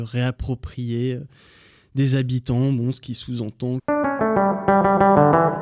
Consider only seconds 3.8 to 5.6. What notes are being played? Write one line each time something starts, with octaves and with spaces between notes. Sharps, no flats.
D4
C#4
A3
G3
G3
G3
G3
D3
E3